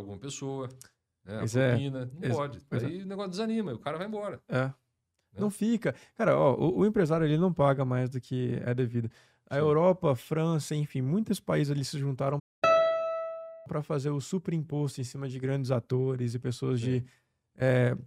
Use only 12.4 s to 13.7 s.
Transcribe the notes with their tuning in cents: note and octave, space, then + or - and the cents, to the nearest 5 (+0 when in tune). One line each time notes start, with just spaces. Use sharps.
E5 -10